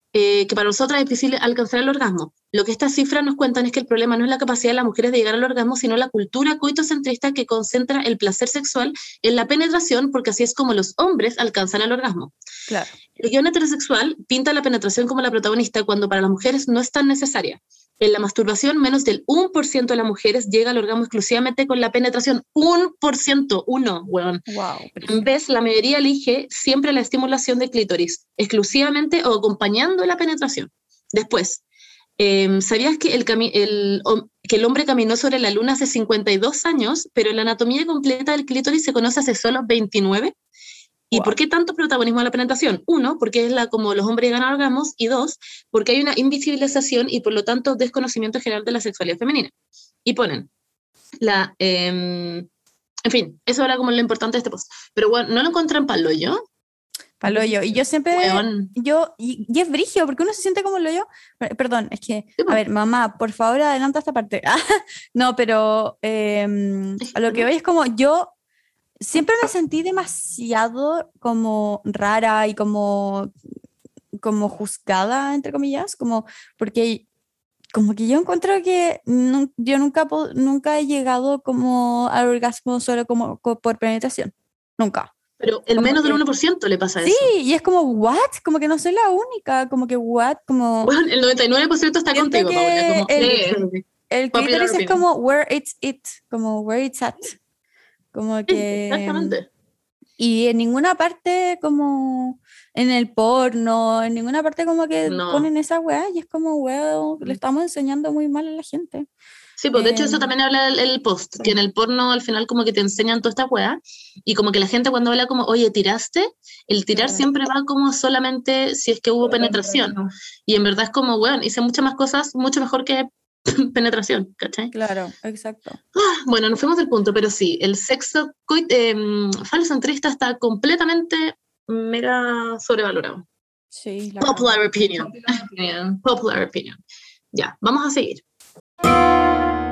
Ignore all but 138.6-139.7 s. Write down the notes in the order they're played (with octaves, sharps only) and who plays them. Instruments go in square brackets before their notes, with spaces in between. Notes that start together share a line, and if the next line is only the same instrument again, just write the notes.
[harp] D#2 [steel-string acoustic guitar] A#3 B3 [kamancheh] F4 [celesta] D#6 E6 D7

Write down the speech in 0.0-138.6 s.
eh, que para nosotras es difícil alcanzar el orgasmo. Lo que estas cifras nos cuentan es que el problema no es la capacidad de las mujeres de llegar al orgasmo, sino la cultura coitocentrista que concentra el placer sexual en la penetración, porque así es como los hombres alcanzan el orgasmo. Claro. El guion heterosexual pinta la penetración como la protagonista cuando para las mujeres no es tan necesaria. En la masturbación, menos del 1% de las mujeres llega al orgasmo exclusivamente con la penetración. 1%, uno, weón. Wow. En vez, la mayoría elige siempre la estimulación del clítoris, exclusivamente o acompañando la penetración. Después, eh, ¿sabías que el, el que el hombre caminó sobre la luna hace 52 años, pero la anatomía completa del clítoris se conoce hace solo 29? ¿Y Wow. por qué tanto protagonismo a la penetración? Uno, porque es la como los hombres ganan orgasmos, y dos, porque hay una invisibilización y por lo tanto desconocimiento general de la sexualidad femenina. Y ponen la... em, en fin, eso era como lo importante de este post. Pero bueno, no lo encontré en palo yo. Pa'l hoyo. Y yo siempre, Weón. yo, y, y es brigio, porque uno se siente como el hoyo. Per- Perdón, es que, a ver, mamá, por favor, adelanta esta parte. no, pero em, a lo que voy es como yo siempre me sentí demasiado como rara y como, como juzgada, entre comillas, como porque como que yo encuentro que yo nunca, nunca he llegado como al orgasmo solo como, co- por penetración. Nunca. Pero el Como menos del que- 1% le pasa Sí, eso. y es como, ¿what? Como que no soy la única, como que, ¿what? Como Bueno, el 99% está contigo, que Paula. Como, el- sí. el clítoris es como, where it's it, como, where it's at. Como que... Exactamente. Y en ninguna parte como en el porno, en ninguna parte como que No. ponen esa weá y es como, weón, le estamos enseñando muy mal a la gente. Sí, pues de hecho eso también habla el, el post, que en el porno al final como que te enseñan toda esta weá y como que la gente cuando habla como, oye, tiraste, el tirar siempre va como solamente si es que hubo penetración. Y en verdad es como, weón, hice muchas más cosas mucho mejor que penetración, ¿cachai? Claro, exacto. Bueno, nos fuimos del punto, pero sí, el sexo coit- eh, falso centrista está completamente mega sobrevalorado. Sí, la Popular opinion. Popular opinion. Ya, vamos a seguir.